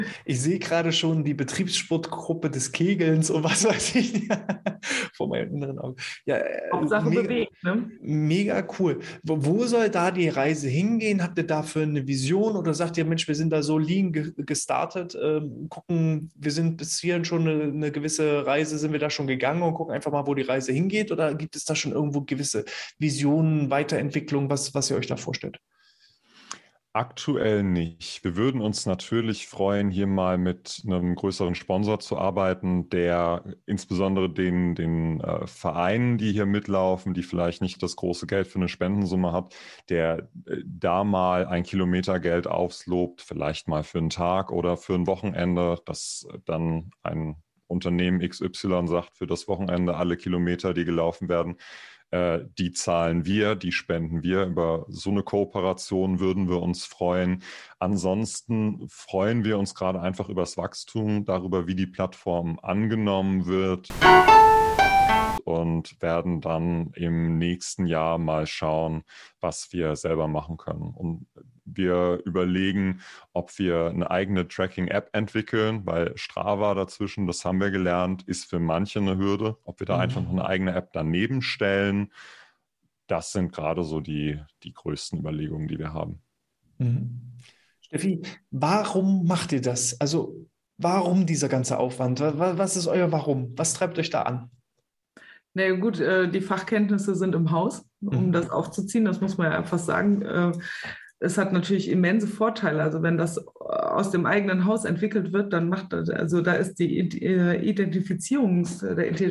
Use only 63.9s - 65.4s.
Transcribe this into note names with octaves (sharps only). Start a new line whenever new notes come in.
E3 A3 F#4 A#5
A4 A5
G5
A3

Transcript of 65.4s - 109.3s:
und werden dann im nächsten Jahr mal schauen, was wir selber machen können. Und wir überlegen, ob wir eine eigene Tracking-App entwickeln, weil Strava dazwischen, das haben wir gelernt, ist für manche eine Hürde. Ob wir da mhm. einfach noch eine eigene App daneben stellen das sind gerade so die, die größten Überlegungen, die wir haben. Mhm. Steffi, warum macht ihr das? Also warum dieser ganze Aufwand? Was ist euer Warum? Was treibt euch da an? Na naja, gut, äh, die Fachkenntnisse sind im Haus, um mhm. das aufzuziehen, das muss man ja einfach sagen. Äh, es hat natürlich immense Vorteile. Also wenn das aus dem eigenen Haus entwickelt wird, dann macht das, also da ist die Identifizierungs, der